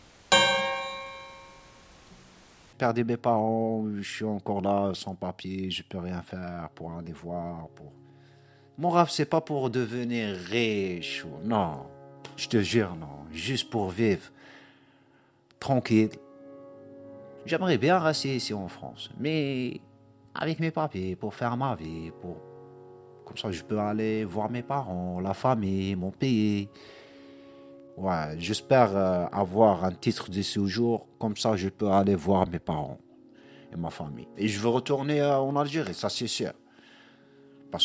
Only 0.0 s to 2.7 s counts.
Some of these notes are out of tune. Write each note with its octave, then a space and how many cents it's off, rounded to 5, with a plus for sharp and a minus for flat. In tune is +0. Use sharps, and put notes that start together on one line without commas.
C#5 -40 G5 +0 A#5 -5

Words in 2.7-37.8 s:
perdu mes parents, je suis encore là sans papier, je peux rien faire pour aller voir. Pour... Mon rêve, c'est pas pour devenir riche, non, je te jure, non, juste pour vivre tranquille. J'aimerais bien rester ici en France, mais avec mes papiers, pour faire ma vie, pour Comme ça, je peux aller voir mes parents, la famille, mon pays. Ouais, j'espère euh, avoir un titre de séjour. Comme ça, je peux aller voir mes parents et ma famille. Et je veux retourner euh, en Algérie, ça c'est sûr. Parce